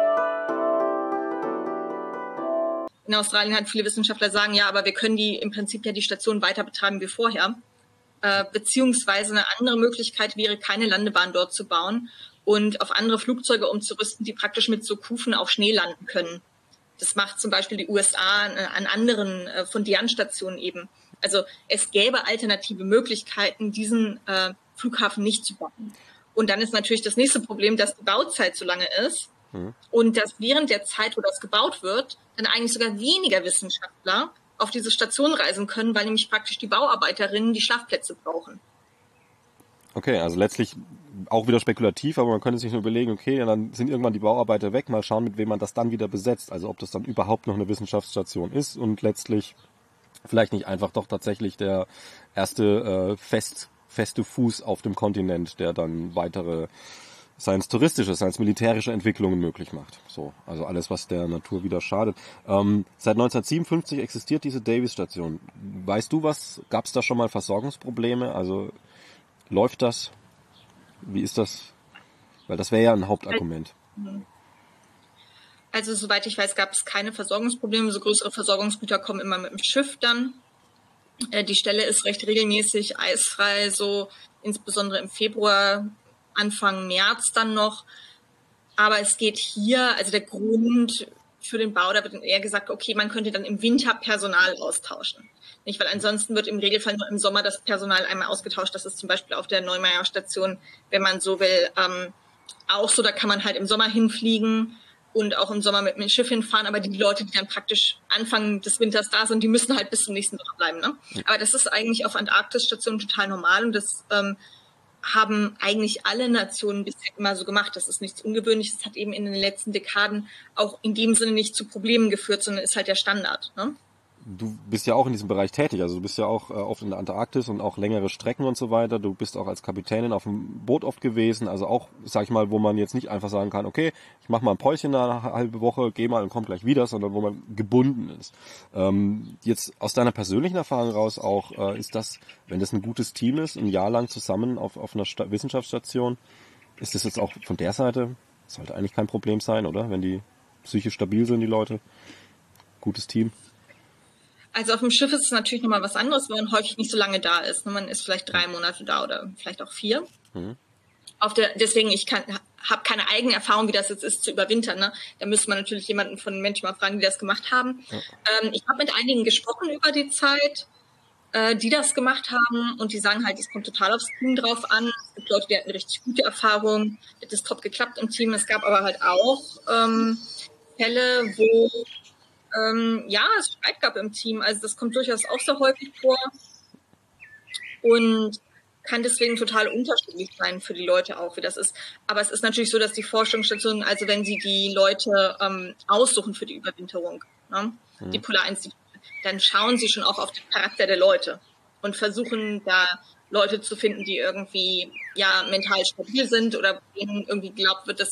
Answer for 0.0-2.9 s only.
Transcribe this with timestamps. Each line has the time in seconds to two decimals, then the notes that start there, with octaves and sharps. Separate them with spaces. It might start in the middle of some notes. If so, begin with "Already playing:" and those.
Already playing: G3 D4 A4 D5 E5
0.17 B4
0.48 G3 C4 E4 A4
0.80 G4
1.12 G4
1.31 B4
1.42 F#3 B3 D4 A4
1.66 G4
1.90 B4
2.13 B4
2.37 F#3 C4 E4 D5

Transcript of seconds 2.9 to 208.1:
in Australien halt viele Wissenschaftler sagen, ja, aber wir können die im Prinzip ja die Station weiter betreiben wie vorher. Äh, beziehungsweise eine andere Möglichkeit wäre, keine Landebahn dort zu bauen und auf andere Flugzeuge umzurüsten, die praktisch mit so Kufen auf Schnee landen können. Das macht zum Beispiel die USA an anderen äh, Fundian-Stationen eben. Also es gäbe alternative Möglichkeiten, diesen äh, Flughafen nicht zu bauen. Und dann ist natürlich das nächste Problem, dass die Bauzeit so lange ist mhm. und dass während der Zeit, wo das gebaut wird, dann eigentlich sogar weniger Wissenschaftler auf diese Station reisen können, weil nämlich praktisch die Bauarbeiterinnen die Schlafplätze brauchen. Okay, also letztlich auch wieder spekulativ, aber man könnte sich nur überlegen, okay, dann sind irgendwann die Bauarbeiter weg, mal schauen, mit wem man das dann wieder besetzt. Also ob das dann überhaupt noch eine Wissenschaftsstation ist und letztlich vielleicht nicht einfach doch tatsächlich der erste äh, fest, feste Fuß auf dem Kontinent, der dann weitere seins touristische, seins militärische Entwicklungen möglich macht. So, also alles, was der Natur wieder schadet. Ähm, seit 1957 existiert diese Davis-Station. Weißt du was? Gab es da schon mal Versorgungsprobleme? Also läuft das? Wie ist das? Weil das wäre ja ein Hauptargument. Also soweit ich weiß, gab es keine Versorgungsprobleme. So größere Versorgungsgüter kommen immer mit dem Schiff dann. Äh, die Stelle ist recht regelmäßig eisfrei, so insbesondere im Februar, Anfang März dann noch. Aber es geht hier, also der Grund für den Bau, da wird eher gesagt, okay, man könnte dann im Winter Personal austauschen. Nicht, weil ansonsten wird im Regelfall nur im Sommer das Personal einmal ausgetauscht. Das ist zum Beispiel auf der Neumeier Station, wenn man so will, ähm, auch so. Da kann man halt im Sommer hinfliegen und auch im Sommer mit dem Schiff hinfahren. Aber die Leute, die dann praktisch Anfang des Winters da sind, die müssen halt bis zum nächsten Sommer bleiben. Ne? Aber das ist eigentlich auf Antarktis-Stationen total normal und das ähm, haben eigentlich alle Nationen bisher immer so gemacht. Das ist nichts Ungewöhnliches. Das hat eben in den letzten Dekaden auch in dem Sinne nicht zu Problemen geführt, sondern ist halt der Standard. Ne? Du bist ja auch in diesem Bereich tätig, also du bist ja auch äh, oft in der Antarktis und auch längere Strecken und so weiter. Du bist auch als Kapitänin auf dem Boot oft gewesen, also auch, sag ich mal, wo man jetzt nicht einfach sagen kann, okay, ich mache mal ein Päuschen eine halbe Woche, gehe mal und komm gleich wieder, sondern wo man gebunden ist. Ähm, jetzt aus deiner persönlichen Erfahrung raus auch, äh, ist das, wenn das ein gutes Team ist, ein Jahr lang zusammen auf, auf einer Sta Wissenschaftsstation, ist das jetzt auch von der Seite, sollte eigentlich kein Problem sein, oder? Wenn die psychisch stabil sind, die Leute. Gutes Team. Also auf dem Schiff ist es natürlich nochmal was anderes, weil man häufig nicht so lange da ist. Man ist vielleicht drei Monate da oder vielleicht auch vier. Mhm. Auf der, deswegen, ich kann, habe keine eigene Erfahrung, wie das jetzt ist, zu überwintern. Ne? Da müsste man natürlich jemanden von den Menschen mal fragen, die das gemacht haben. Ja. Ähm, ich habe mit einigen gesprochen über die Zeit, äh, die das gemacht haben und die sagen halt, es kommt total aufs Team drauf an. Es gibt Leute, die hatten richtig gute Erfahrungen, hat es top geklappt im Team. Es gab aber halt auch ähm, Fälle, wo ähm, ja, es Streit gab im Team. Also das kommt durchaus auch sehr häufig vor und kann deswegen total unterschiedlich sein für die Leute auch, wie das ist. Aber es ist natürlich so, dass die Forschungsstationen, also wenn sie die Leute ähm, aussuchen für die Überwinterung, ne, mhm. die Polarinstitute, dann schauen sie schon auch auf den Charakter der Leute und versuchen da Leute zu finden, die irgendwie ja mental stabil sind oder denen irgendwie glaubt wird, dass